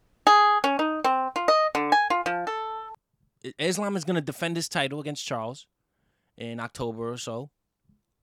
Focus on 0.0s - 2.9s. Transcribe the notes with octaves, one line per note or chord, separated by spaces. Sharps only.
G#4
C#4
D#4
C4
F4
D#5
D3
G#5
F4
F3
A4